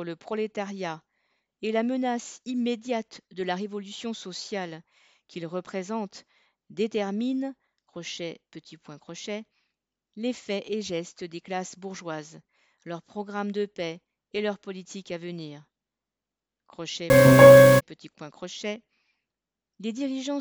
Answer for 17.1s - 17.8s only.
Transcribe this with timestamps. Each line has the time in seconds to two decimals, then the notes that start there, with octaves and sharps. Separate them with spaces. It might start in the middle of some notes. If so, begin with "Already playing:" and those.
Already playing: C3 C5 C#5
17.25 C3
17.39 C#5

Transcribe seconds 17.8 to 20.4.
petit point crochet, les dirigeants